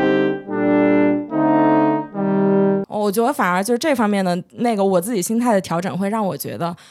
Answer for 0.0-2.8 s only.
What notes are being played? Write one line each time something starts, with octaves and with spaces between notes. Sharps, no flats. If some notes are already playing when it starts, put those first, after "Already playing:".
Already playing: D3 G3 C4 D#4 G4
A#2 G3 D4 A4
D3 A3 C4 D#4
C3 D#3 G3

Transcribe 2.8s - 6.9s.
我觉得反而就是这方面的那个我自己心态的调整，会让我觉得